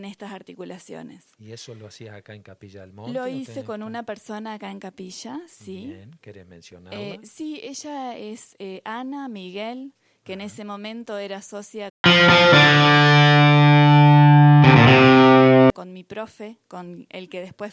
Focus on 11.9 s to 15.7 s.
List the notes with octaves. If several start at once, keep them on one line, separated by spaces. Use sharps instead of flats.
F3
F3
D3
C3
A#2
C3